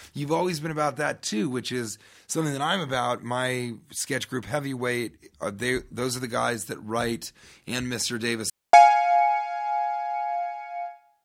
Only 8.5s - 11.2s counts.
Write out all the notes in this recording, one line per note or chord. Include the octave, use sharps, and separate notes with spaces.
F5 G#5 C#7